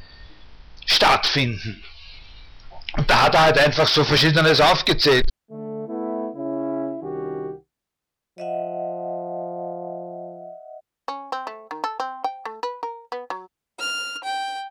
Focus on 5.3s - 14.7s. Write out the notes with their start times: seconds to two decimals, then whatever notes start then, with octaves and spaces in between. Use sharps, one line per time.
5.51 D3 A3
5.88 A3 B3 E4
6.35 C#3 C#4 E4
7.02 C2 D#3 C#4 F#4 G4
8.38 F3 D#5 E5 F#5
11.08 C#4
11.32 C4
11.47 A3
11.71 D#3
11.84 A4
12.00 C4
12.24 G5
12.45 A3
12.63 B4
12.83 A#4
13.12 B3
13.30 F#3
13.80 F6
14.24 G5